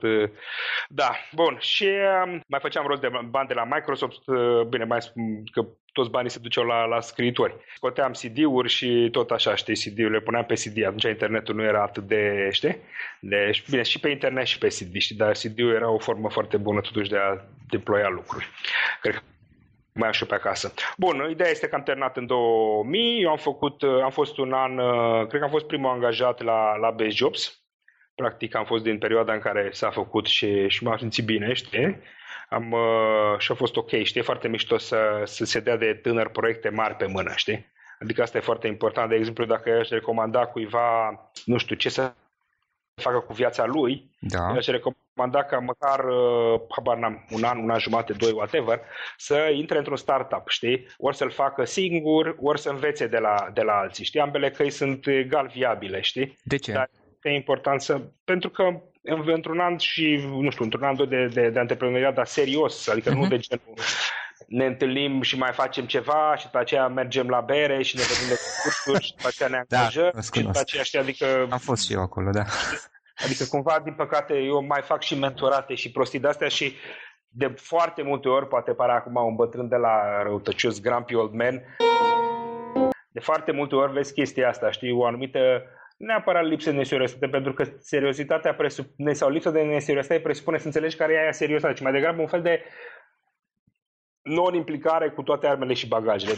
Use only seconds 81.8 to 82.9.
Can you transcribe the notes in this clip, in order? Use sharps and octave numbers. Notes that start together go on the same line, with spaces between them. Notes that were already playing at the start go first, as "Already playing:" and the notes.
Already playing: B3 A#4
A#3
C4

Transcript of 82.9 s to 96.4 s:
de foarte multe ori vezi chestia asta, știi, o anumită neapărat lipsă de neseriozitate, pentru că seriozitatea presupune, sau lipsa de neseriozitate presupune să înțelegi care e aia seriozitate, ci mai degrabă un fel de non-implicare cu toate armele și bagajele.